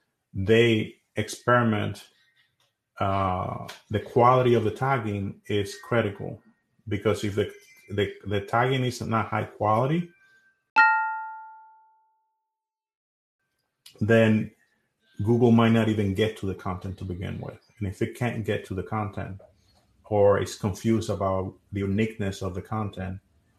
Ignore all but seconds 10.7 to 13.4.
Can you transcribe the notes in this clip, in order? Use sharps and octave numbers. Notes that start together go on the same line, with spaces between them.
A5 F6 A#6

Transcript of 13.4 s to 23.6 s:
then Google might not even get to the content to begin with. And if it can't get to the content or is confused about the uniqueness of the content,